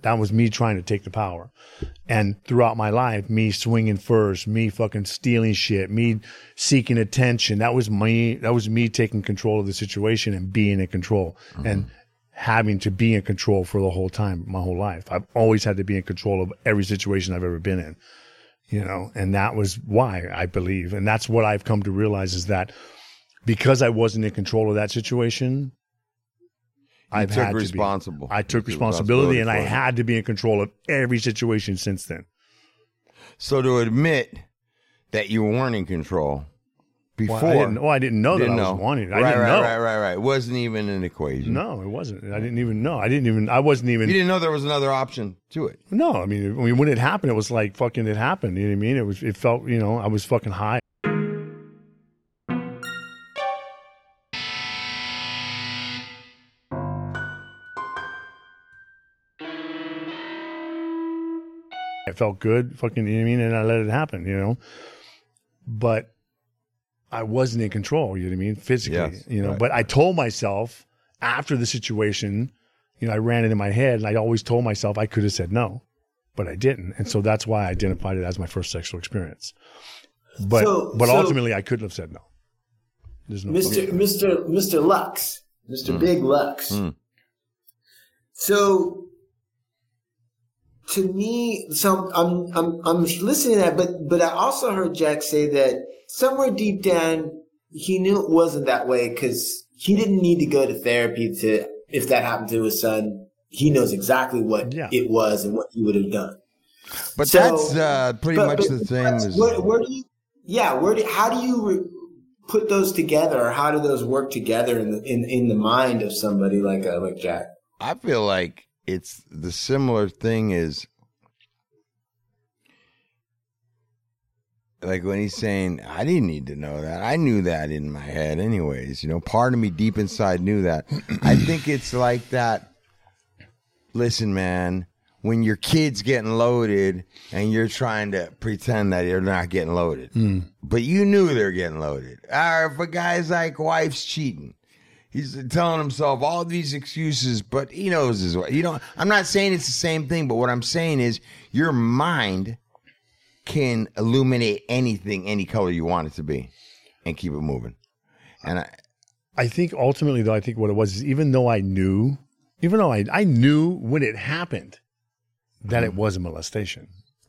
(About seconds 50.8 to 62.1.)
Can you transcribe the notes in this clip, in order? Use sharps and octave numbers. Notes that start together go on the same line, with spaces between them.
D#3 G#3 A#3 F4 G#4
B2 F3 B3
F6 A#6
C#5 D5 G5
B3 A4
G1
F#6
C6
G6
D#3 E4
E4 D#5
F#5